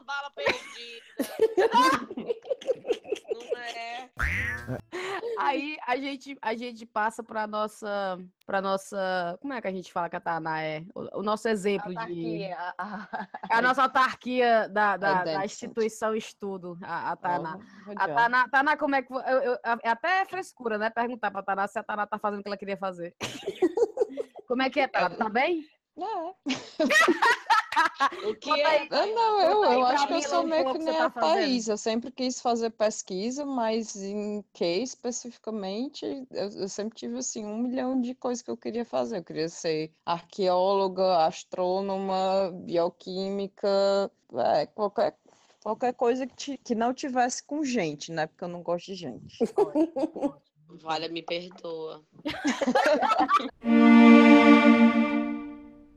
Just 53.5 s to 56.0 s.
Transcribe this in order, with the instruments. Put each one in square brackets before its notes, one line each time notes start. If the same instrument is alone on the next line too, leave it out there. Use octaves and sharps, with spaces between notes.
[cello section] A#3 D4